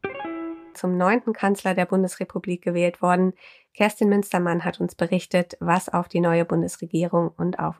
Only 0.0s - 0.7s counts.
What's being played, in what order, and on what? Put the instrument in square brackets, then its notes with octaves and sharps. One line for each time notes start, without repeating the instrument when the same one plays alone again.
[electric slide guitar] G4
C5
C#5
G#5
E4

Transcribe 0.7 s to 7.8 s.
zum neunten Kanzler der Bundesrepublik gewählt worden. Kerstin Münstermann hat uns berichtet, was auf die neue Bundesregierung und auf